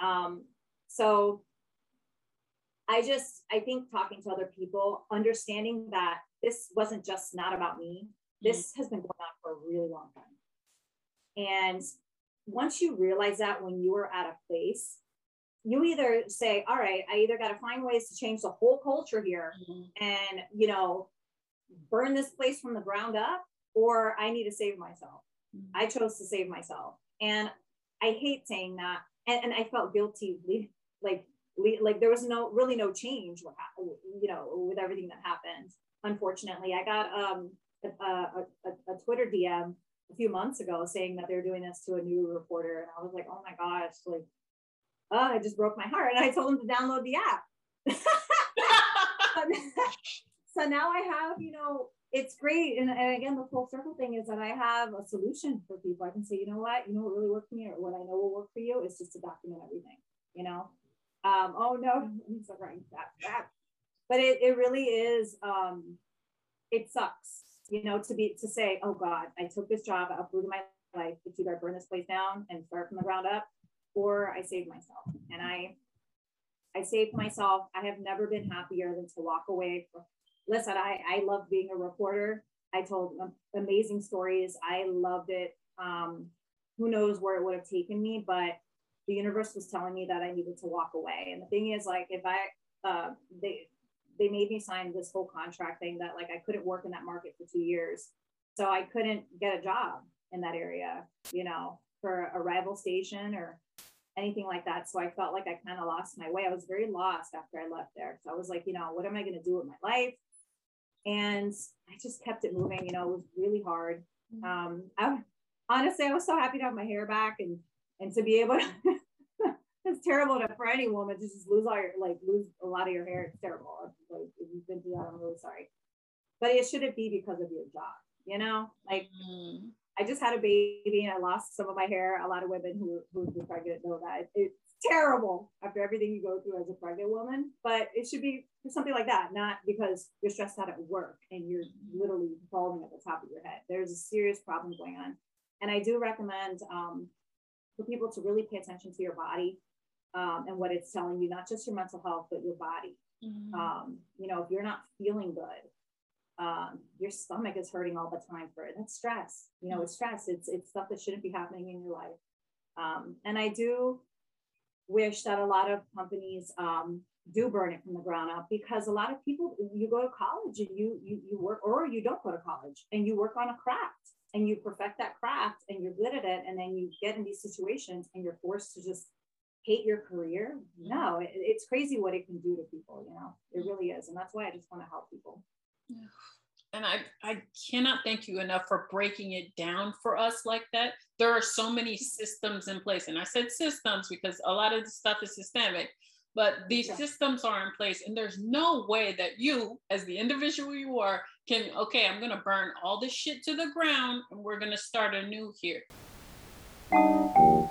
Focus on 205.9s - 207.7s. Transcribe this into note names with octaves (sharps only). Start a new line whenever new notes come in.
G3 D4 D#4 F#5 A5 D#6
A#1 D#2 G5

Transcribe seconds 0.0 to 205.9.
Um, so I just, I think talking to other people, understanding that this wasn't just not about me, this mm. has been going on for a really long time. And once you realize that when you are at a place, you either say, all right, I either got to find ways to change the whole culture here mm-hmm. and, you know, burn this place from the ground up, or I need to save myself. Mm-hmm. I chose to save myself. And I hate saying that. And, and I felt guilty, like, like there was no really no change, you know, with everything that happened. Unfortunately, I got um, a, a, a, Twitter DM a few months ago saying that they're doing this to a new reporter. And I was like, oh my gosh, like, oh, it just broke my heart. And I told them to download the app. so now I have, you know, it's great. And, and, again, the full circle thing is that I have a solution for people. I can say, you know what, you know what really worked for me or what I know will work for you is just to document everything, you know? Um, oh no, he's not writing that. But it, it really is, um, it sucks you know, to be to say, oh God, I took this job, I uprooted my life. It's either I burn this place down and start from the ground up, or I saved myself. And I I saved myself. I have never been happier than to walk away from listen, I, I love being a reporter. I told amazing stories. I loved it. Um, who knows where it would have taken me, but the universe was telling me that I needed to walk away. And the thing is, like, if I, uh, they, they made me sign this whole contract thing that like I couldn't work in that market for two years. So I couldn't get a job in that area, you know, for a rival station or anything like that. So I felt like I kind of lost my way. I was very lost after I left there. So I was like, you know, what am I going to do with my life? And I just kept it moving. You know, it was really hard. Mm-hmm. Um, I honestly, I was so happy to have my hair back and and to be able to it's terrible to, for any woman to just lose all your like lose a lot of your hair. It's terrible. Like if you've been through that, I'm really sorry. But it shouldn't be because of your job, you know? Like mm. I just had a baby and I lost some of my hair. A lot of women who who've been pregnant know that it's terrible after everything you go through as a pregnant woman. But it should be something like that, not because you're stressed out at work and you're literally falling at the top of your head. There's a serious problem going on. And I do recommend um, for people to really pay attention to your body um, and what it's telling you, not just your mental health, but your body. Mm-hmm. Um, you know, if you're not feeling good, um, your stomach is hurting all the time for it. That's stress. You know, it's stress. It's it's stuff that shouldn't be happening in your life. Um, and I do wish that a lot of companies um, do burn it from the ground up because a lot of people you go to college and you you you work or you don't go to college and you work on a craft and you perfect that craft and you're good at it and then you get in these situations and you're forced to just hate your career. Mm-hmm. No, it, it's crazy what it can do to people, you know, it really is. And that's why I just want to help people. And I, I cannot thank you enough for breaking it down for us like that. There are so many systems in place. And I said systems because a lot of the stuff is systemic, but these yeah. systems are in place. And there's no way that you, as the individual you are, can, okay, I'm going to burn all this shit to the ground and we're going to start anew here.